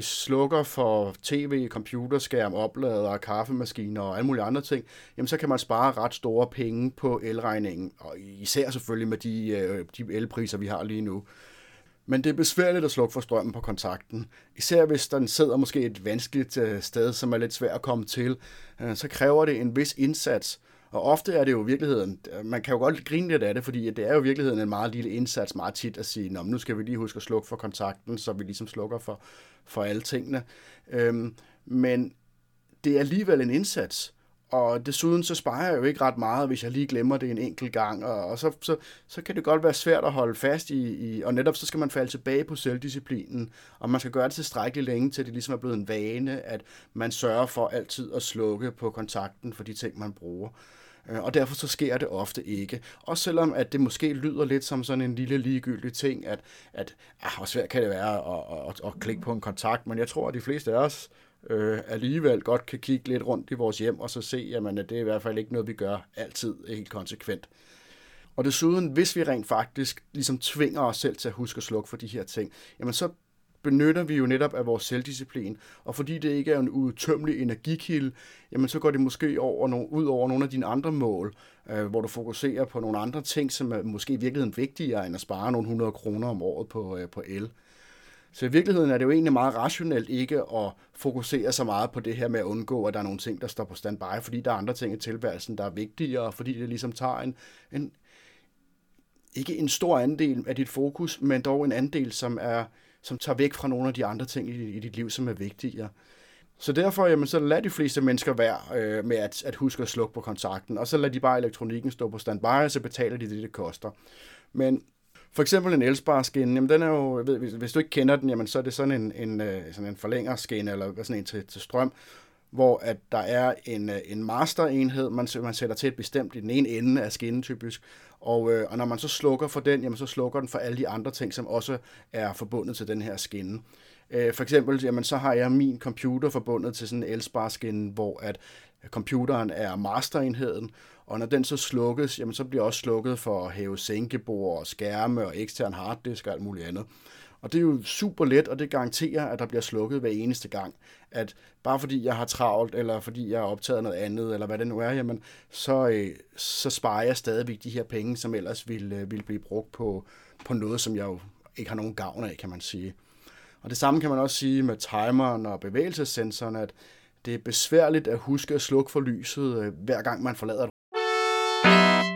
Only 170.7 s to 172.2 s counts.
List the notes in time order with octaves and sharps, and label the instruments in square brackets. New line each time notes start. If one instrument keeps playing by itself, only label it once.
[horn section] F#4 A4
[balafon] F#3 G4 [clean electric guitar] B3 D#4 E4 [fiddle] E5 C6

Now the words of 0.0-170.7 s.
slukker for tv, computerskærm, oplader kaffemaskiner og alle mulige andre ting, jamen så kan man spare ret store penge på elregningen, og især selvfølgelig med de, øh, de elpriser, vi har lige nu. Men det er besværligt at slukke for strømmen på kontakten. Især hvis den sidder måske et vanskeligt øh, sted, som er lidt svært at komme til, øh, så kræver det en vis indsats, og ofte er det jo i virkeligheden, man kan jo godt grine lidt af det, fordi det er jo i virkeligheden en meget lille indsats, meget tit at sige, Nå, nu skal vi lige huske at slukke for kontakten, så vi ligesom slukker for, for alle tingene. Øhm, men det er alligevel en indsats, og desuden så sparer jeg jo ikke ret meget, hvis jeg lige glemmer det en enkelt gang, og, og så, så, så kan det godt være svært at holde fast i, i, og netop så skal man falde tilbage på selvdisciplinen, og man skal gøre det tilstrækkeligt længe, til det ligesom er blevet en vane, at man sørger for altid at slukke på kontakten for de ting, man bruger. Øh, og derfor så sker det ofte ikke. Og selvom at det måske lyder lidt som sådan en lille ligegyldig ting, at, at ah, hvor svært kan det være at, at, at, at klikke på en kontakt, men jeg tror, at de fleste af os øh, alligevel godt kan kigge lidt rundt i vores hjem og så se, jamen, at det er i hvert fald ikke noget, vi gør altid helt konsekvent. Og desuden, hvis vi rent faktisk ligesom tvinger os selv til at huske at slukke for de her ting, jamen så benytter vi jo netop af vores selvdisciplin, og fordi det ikke er en udtømmelig energikilde, jamen så går det måske over no, ud over nogle af dine andre mål, øh, hvor du fokuserer på nogle andre ting, som er måske i virkeligheden vigtigere end at spare nogle 100 kroner om året på, øh, på el. Så i virkeligheden er det jo egentlig meget rationelt ikke at fokusere så meget på det her med at undgå, at der er nogle ting, der står på standby, fordi der er andre ting i tilværelsen, der er vigtigere, fordi det ligesom tager en, en ikke en stor andel af dit fokus, men dog en andel, som er som tager væk fra nogle af de andre ting i, i dit liv, som er vigtigere. Så derfor, jamen, så lad de fleste mennesker være øh, med at, at huske at slukke på kontakten, og så lad de bare elektronikken stå på standby, og så betaler de det, det koster. Men for eksempel en elsparskin, jamen den er jo, ved, hvis, hvis du ikke kender den, jamen så er det sådan en, en, øh, sådan en forlængerskin, eller sådan en til, til strøm, hvor at der er en, øh, en masterenhed, man, man sætter til et bestemt i den ene ende af skinnen typisk, og, øh, og når man så slukker for den, jamen så slukker den for alle de andre ting, som også er forbundet til den her skinne. Øh, for eksempel, jamen så har jeg min computer forbundet til sådan en elsparskin, hvor at computeren er masterenheden, og når den så slukkes, jamen så bliver også slukket for at hæve sænkebord og skærme og ekstern harddisk og alt muligt andet. Og det er jo super let, og det garanterer, at der bliver slukket hver eneste gang. At bare fordi jeg har travlt, eller fordi jeg har optaget noget andet, eller hvad det nu er, jamen, så, øh, så sparer jeg stadigvæk de her penge, som ellers ville, øh, ville blive brugt på, på noget, som jeg jo ikke har nogen gavn af, kan man sige. Og det samme kan man også sige med timeren og bevægelsessensoren, at det er besværligt at huske at slukke for lyset, øh, hver gang man forlader et